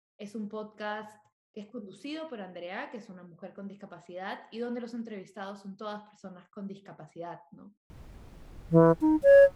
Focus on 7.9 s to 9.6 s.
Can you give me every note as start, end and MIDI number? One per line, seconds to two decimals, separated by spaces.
8.72 8.92 52
9.01 9.16 63
9.23 9.44 73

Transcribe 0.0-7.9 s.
es un podcast que es conducido por Andrea, que es una mujer con discapacidad, y donde los entrevistados son todas personas con discapacidad, ¿no?